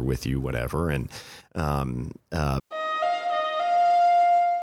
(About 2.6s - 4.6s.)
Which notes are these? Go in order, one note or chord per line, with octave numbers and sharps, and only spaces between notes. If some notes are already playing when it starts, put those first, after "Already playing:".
D#5
F5
D#5
F5